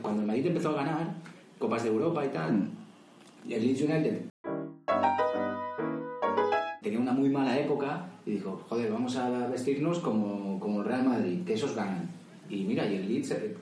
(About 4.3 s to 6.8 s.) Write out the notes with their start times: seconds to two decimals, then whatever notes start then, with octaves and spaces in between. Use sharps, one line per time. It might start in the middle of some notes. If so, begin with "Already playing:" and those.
4.44 D#3 G3 C#4 E4
4.88 G2 G3 B3 D#4 C#5 E5
5.03 G5 A#5
5.18 B4 D#5
5.33 G2 G3 B3 D#4
5.78 D#3 A#3 C#4 E4
6.22 G2 G3 A#3 A#4 C#5
6.37 G#4 B4
6.52 E5 G#5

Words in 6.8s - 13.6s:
tenía una muy mala época y dijo, joder, vamos a vestirnos como, como el Real Madrid, que esos ganan. Y mira, y el Leeds eh,